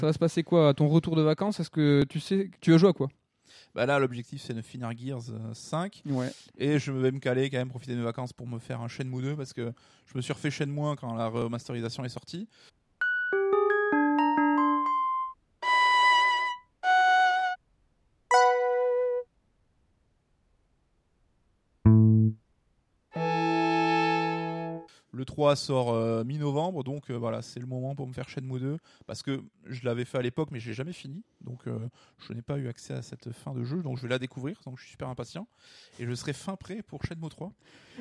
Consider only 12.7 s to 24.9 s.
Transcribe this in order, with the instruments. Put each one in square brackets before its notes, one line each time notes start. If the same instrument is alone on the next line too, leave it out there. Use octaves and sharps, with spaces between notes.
[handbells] F#6
G4
G#4
G#6
D4
A#5
D4
C6
C6
[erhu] B5
F#5
[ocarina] B4 [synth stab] F#5 B5
[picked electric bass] A2
[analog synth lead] E3 [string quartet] A4 G#5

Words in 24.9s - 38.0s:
Le 3 sort euh, mi-novembre, donc euh, voilà, c'est le moment pour me faire Shenmue 2 parce que je l'avais fait à l'époque mais je l'ai jamais fini, donc euh, je n'ai pas eu accès à cette fin de jeu, donc je vais la découvrir, donc je suis super impatient et je serai fin prêt pour Shenmue 3.